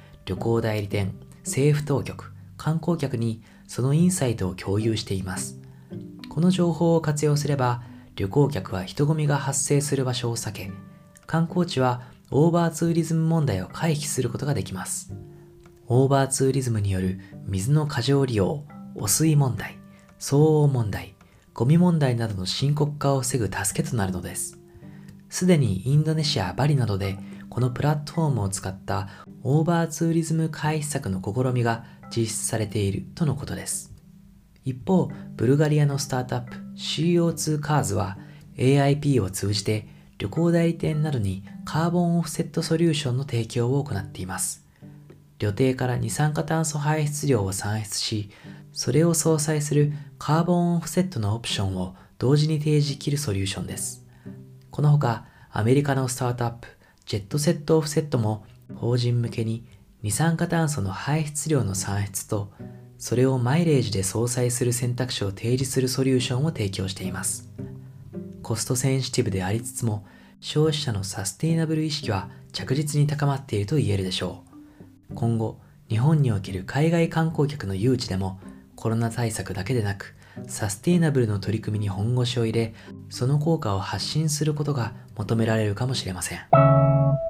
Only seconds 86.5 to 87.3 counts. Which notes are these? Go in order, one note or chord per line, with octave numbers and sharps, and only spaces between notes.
D#2 C#3 C#4 E5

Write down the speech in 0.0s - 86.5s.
旅行代理店、政府当局、観光客にそのインサイトを共有しています。この情報を活用すれば、旅行客は人混みが発生する場所を避け、観光地はオーバーツーリズム問題を回避することができます。オーバーツーリズムによる水の過剰利用、汚水問題、騒音問題、ゴミ問題などの深刻化を防ぐ助けとなるのです。すでにインドネシア・バリなどでこのプラットフォームを使ったオーバーツーリズム回避策の試みが実施されているとのことです。一方、ブルガリアのスタートアップ CO2 カーズは AIP を通じて 旅行代理店などにカーボンオフセットソリューションの提供を行っています。旅程から二酸化炭素排出量を算出し、それを相殺するカーボンオフセットのオプションを同時に提示できるソリューションです。このほか、アメリカのスタートアップ、ジェットセットオフセットも法人向けに二酸化炭素の排出量の算出と、それをマイレージで相殺する選択肢を提示するソリューションを提供しています。コストセンシティブでありつつも、消費者のサステイナブル意識は着実に高まっていると言えるでしょう。今後、日本における海外観光客の誘致でもコロナ対策だけでなく、サステイナブルの取り組みに本腰を入れ、その効果を発信することが求められるかもしれません。